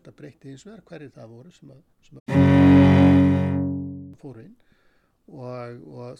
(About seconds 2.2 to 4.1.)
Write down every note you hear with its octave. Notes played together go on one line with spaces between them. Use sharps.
F#2 C#3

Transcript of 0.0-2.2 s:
þetta breytti eins og verð hverju það voru sem að, sem